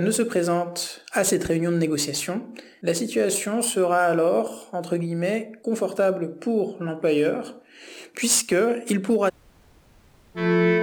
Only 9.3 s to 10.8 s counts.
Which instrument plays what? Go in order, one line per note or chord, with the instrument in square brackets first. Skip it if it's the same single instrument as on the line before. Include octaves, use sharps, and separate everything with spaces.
[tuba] F3 [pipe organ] A3 E4 A4